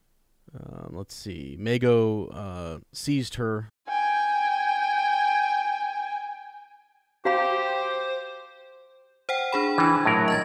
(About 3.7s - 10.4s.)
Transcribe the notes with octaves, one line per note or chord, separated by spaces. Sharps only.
G5 G#5
F#4 G4 C5 F5 B5
C5 F#5 G5
D4 G#4 B5
E3 D4 G#6
A2 F#3 A#4
D#5 G#6 A6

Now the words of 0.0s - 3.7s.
Let's see. Mago uh, seized her.